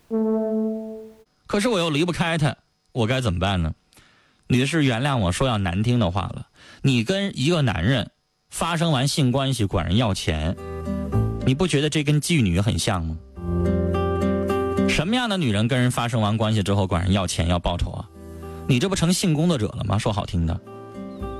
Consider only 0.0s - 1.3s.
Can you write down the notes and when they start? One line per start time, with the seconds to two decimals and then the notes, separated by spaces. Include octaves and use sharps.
0.12 A3